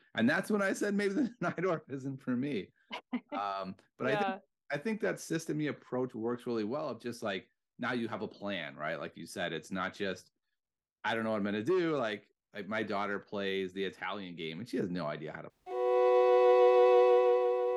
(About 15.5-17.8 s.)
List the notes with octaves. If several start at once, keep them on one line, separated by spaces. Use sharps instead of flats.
F#4 B4